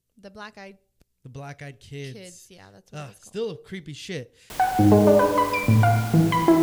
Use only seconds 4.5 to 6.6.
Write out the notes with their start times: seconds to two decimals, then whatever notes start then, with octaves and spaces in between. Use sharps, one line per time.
4.60 F#5
4.79 G#2
4.92 G#3
5.07 D4
5.19 B4
5.38 B5
5.53 D7
5.68 A2
5.83 F5
6.14 E3
6.32 B5
6.48 E4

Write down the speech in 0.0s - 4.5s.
The black eyed the Black Eyed Kids. kids. Yeah, that's what Uh, it's called. still creepy shit.